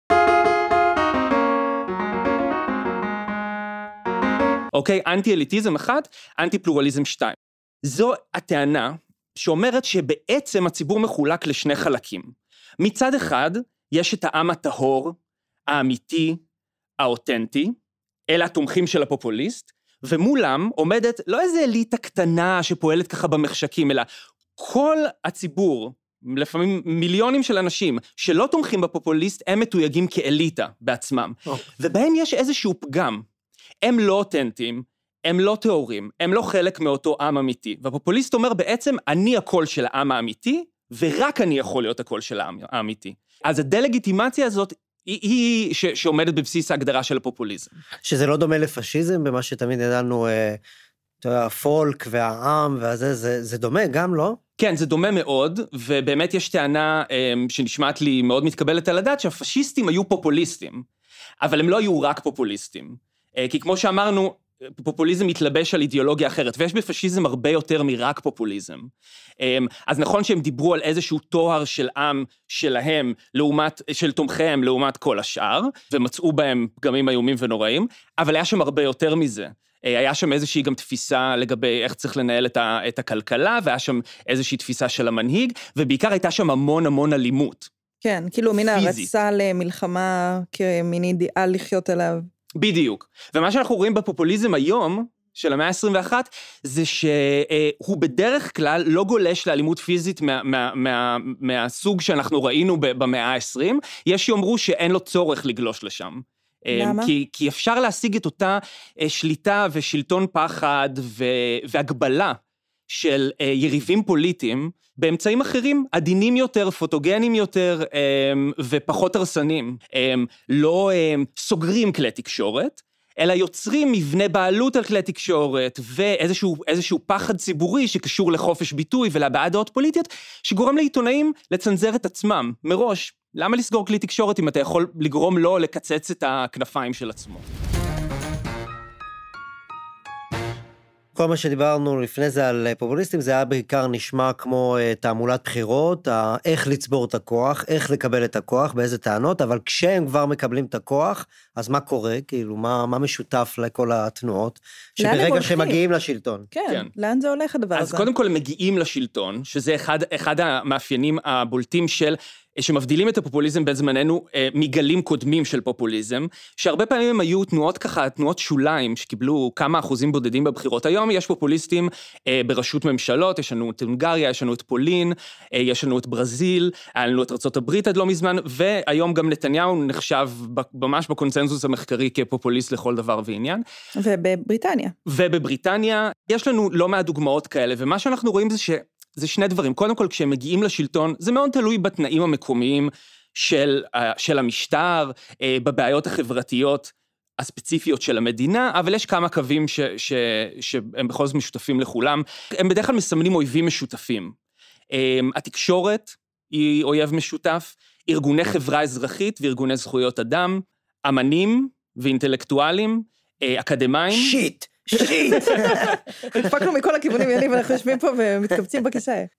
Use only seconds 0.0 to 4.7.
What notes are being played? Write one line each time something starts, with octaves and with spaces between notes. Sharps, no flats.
F4 G#4
F4 G#4
F4 G#4
F4 G#4
D#4 F#4
C4 D#4
A#3 C#4
F#3
G#3
F#3 A#3
A#3 C#4
C#4 F4
D#4 F#4
G#3 C4
F#3 A#3
G#3
G#3
F#3 A#3
G#3 C4
A#3 C#4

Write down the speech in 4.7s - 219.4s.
אוקיי? אנטי אליטיזם אחת, אנטי פלורליזם שתיים. זו הטענה שאומרת שבעצם הציבור מחולק לשני חלקים. מצד אחד, יש את העם הטהור, האמיתי, האותנטי, אלה התומכים של הפופוליסט, ומולם עומדת לא איזה אליטה קטנה שפועלת ככה במחשכים, אלא כל הציבור, לפעמים מיליונים של אנשים שלא תומכים בפופוליסט, הם מתויגים כאליטה בעצמם. Oh. ובהם יש איזשהו פגם. הם לא אותנטיים, הם לא טהורים, הם לא חלק מאותו עם אמיתי. והפופוליסט אומר בעצם, אני הקול של העם האמיתי, ורק אני יכול להיות הקול של העם האמיתי. אז הדה-לגיטימציה הזאת היא, היא ש, שעומדת בבסיס ההגדרה של הפופוליזם. שזה לא דומה לפשיזם במה שתמיד ידענו, אה, אתה יודע, הפולק והעם והזה, זה, זה דומה גם, לא? כן, זה דומה מאוד, ובאמת יש טענה אה, שנשמעת לי מאוד מתקבלת על הדעת, שהפשיסטים היו פופוליסטים, אבל הם לא היו רק פופוליסטים. אה, כי כמו שאמרנו, פופוליזם מתלבש על אידיאולוגיה אחרת, ויש בפשיזם הרבה יותר מרק פופוליזם. אמ, אז נכון שהם דיברו על איזשהו תואר של עם שלהם, לעומת, של תומכיהם לעומת כל השאר, ומצאו בהם פגמים איומים ונוראים, אבל היה שם הרבה יותר מזה. אה, היה שם איזושהי גם תפיסה לגבי איך צריך לנהל את, ה, את הכלכלה, והיה שם איזושהי תפיסה של המנהיג, ובעיקר הייתה שם המון המון אלימות. כן, כאילו מין הרצה למלחמה כמין אידיאל לחיות עליו. בדיוק. ומה שאנחנו רואים בפופוליזם היום, של המאה ה-21, זה שהוא בדרך כלל לא גולש לאלימות פיזית מה, מה, מה, מהסוג שאנחנו ראינו במאה ה-20, יש שיאמרו שאין לו צורך לגלוש לשם. למה? כי, כי אפשר להשיג את אותה אה, שליטה ושלטון פחד ו, והגבלה של אה, יריבים פוליטיים באמצעים אחרים, עדינים יותר, פוטוגנים יותר אה, ופחות הרסניים. אה, לא אה, סוגרים כלי תקשורת, אלא יוצרים מבנה בעלות על כלי תקשורת ואיזשהו פחד ציבורי שקשור לחופש ביטוי ולהבעת דעות פוליטיות, שגורם לעיתונאים לצנזר את עצמם מראש. למה לסגור כלי תקשורת אם אתה יכול לגרום לו לקצץ את הכנפיים של עצמו? כל מה שדיברנו לפני זה על פופוליסטים זה היה בעיקר נשמע כמו אה, תעמולת בחירות, איך לצבור את הכוח, איך לקבל את הכוח, באיזה טענות, אבל כשהם כבר מקבלים את הכוח, אז מה קורה? כאילו, מה, מה משותף לכל התנועות? שברגע שהם מגיעים לשלטון. כן, כן, לאן זה הולך הדבר אז הזה? אז קודם כל הם מגיעים לשלטון, שזה אחד, אחד המאפיינים הבולטים של שמבדילים את הפופוליזם בזמננו אה, מגלים קודמים של פופוליזם, שהרבה פעמים הם היו תנועות ככה, תנועות שוליים שקיבלו כמה אחוזים בודדים בבחירות. היום יש פופוליסטים אה, בראשות ממשלות, יש לנו את הונגריה, יש לנו את פולין, אה, יש לנו את ברזיל, היה לנו את ארה"ב עד לא מזמן, והיום גם נתניהו נחשב ממש בקונצנזוס המחקרי כפופוליסט לכל דבר ועניין. ובבריטניה. ובבריטניה יש לנו לא מעט דוגמאות כאלה, ומה שאנחנו רואים זה ש... זה שני דברים. קודם כל, כשהם מגיעים לשלטון, זה מאוד תלוי בתנאים המקומיים של, אה, של המשטר, אה, בבעיות החברתיות הספציפיות של המדינה, אבל יש כמה קווים ש, ש, שהם בכל זאת משותפים לכולם. הם בדרך כלל מסמנים אויבים משותפים. אה, התקשורת היא אויב משותף, ארגוני חברה אזרחית וארגוני זכויות אדם, אמנים ואינטלקטואלים, אקדמאים. שיט. שיט. נדפקנו מכל הכיוונים, יניב, אנחנו יושבים פה ומתכווצים בכיסא.